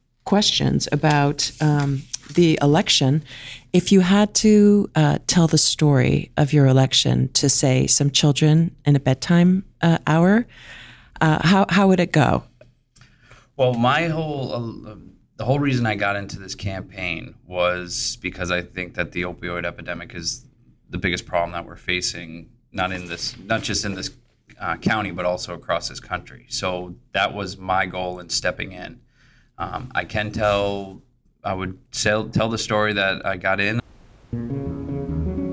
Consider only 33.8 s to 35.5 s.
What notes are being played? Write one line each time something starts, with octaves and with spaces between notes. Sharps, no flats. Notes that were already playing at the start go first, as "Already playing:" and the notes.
A#2
C#3
E2
C#3
D#2
F#3
C#4